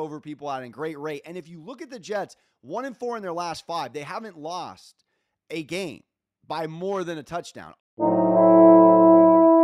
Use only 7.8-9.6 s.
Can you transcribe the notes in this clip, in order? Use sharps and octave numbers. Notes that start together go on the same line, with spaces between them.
A2 F#3 A3 C4 D#4
E4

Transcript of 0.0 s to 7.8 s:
over people at a great rate. And if you look at the Jets, one and four in their last five, they haven't lost a game by more than a touchdown.